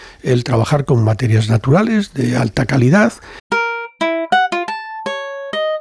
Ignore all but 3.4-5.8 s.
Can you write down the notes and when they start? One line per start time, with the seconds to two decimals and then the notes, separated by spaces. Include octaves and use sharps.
3.52 A#4
4.01 E4
4.32 F#5
4.52 F4
4.68 A5
5.06 C#5
5.53 D#5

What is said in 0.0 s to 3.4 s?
el trabajar con materias naturales de alta calidad,